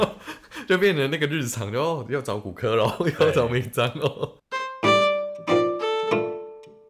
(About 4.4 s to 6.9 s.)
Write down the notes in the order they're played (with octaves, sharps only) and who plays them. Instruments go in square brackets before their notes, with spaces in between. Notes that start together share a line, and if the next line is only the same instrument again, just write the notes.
[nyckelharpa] C5
[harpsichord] A2 G3 D4 [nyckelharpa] D5
[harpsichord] A#2 F3 C4 D#4 [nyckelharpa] D5
[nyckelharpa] A4
[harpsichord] A#2 A3 D4 F4